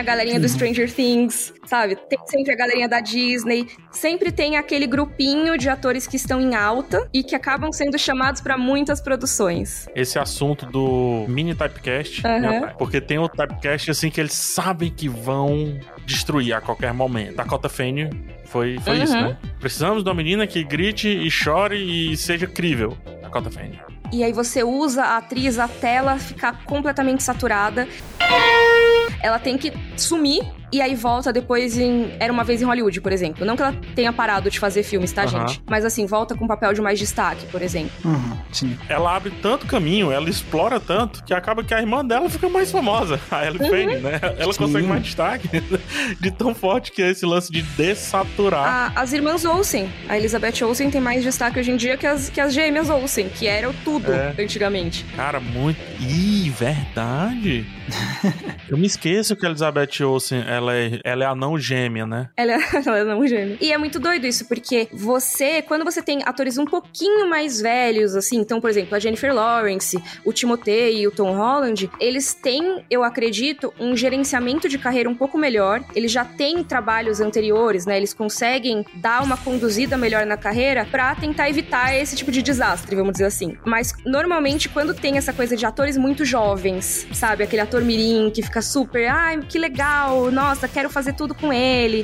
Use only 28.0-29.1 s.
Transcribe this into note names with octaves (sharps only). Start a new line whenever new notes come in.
F5
B4
A#4